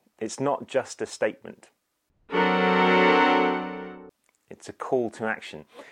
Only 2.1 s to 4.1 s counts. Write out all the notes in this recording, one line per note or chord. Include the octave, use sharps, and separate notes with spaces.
F#3 C4 D4 A4 A#4 F#5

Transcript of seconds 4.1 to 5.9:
It's a call to action.